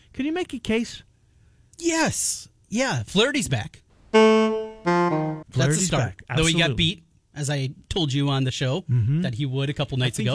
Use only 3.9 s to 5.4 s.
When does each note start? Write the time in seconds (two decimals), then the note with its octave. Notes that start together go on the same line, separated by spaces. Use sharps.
4.14 A3
4.86 F3
5.10 D#3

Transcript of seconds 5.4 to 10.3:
That's the start. back. Though he got beat, as I told you on the show mm-hmm. that he would a couple nights I think ago.